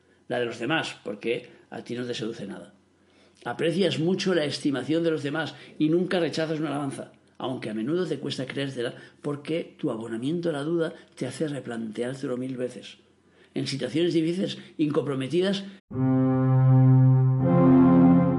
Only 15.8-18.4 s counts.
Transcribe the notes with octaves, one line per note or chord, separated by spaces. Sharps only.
C3
C#3 F3 C4